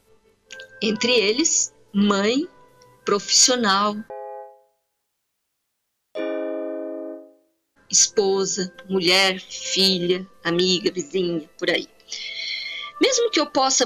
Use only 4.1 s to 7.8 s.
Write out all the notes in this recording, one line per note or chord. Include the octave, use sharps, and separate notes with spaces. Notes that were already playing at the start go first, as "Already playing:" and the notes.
Already playing: G#4 C5 E5 G#5
C#4 E4 G#4 C5 D#5